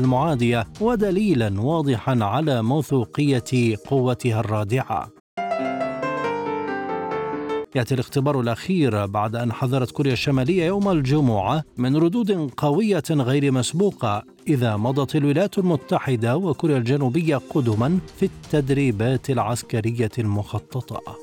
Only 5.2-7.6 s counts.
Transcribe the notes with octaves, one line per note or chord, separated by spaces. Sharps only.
G3 F5
E5
C3
F5
D2 E5
D3 C5
C5
G2 A#4
D3 A4
C4 G4
F3 A4
D2 A4
D3
A4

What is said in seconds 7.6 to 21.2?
يأتي الاختبار الأخير بعد أن حذرت كوريا الشمالية يوم الجمعة من ردود قوية غير مسبوقة إذا مضت الولايات المتحدة وكوريا الجنوبية قدما في التدريبات العسكرية المخططة.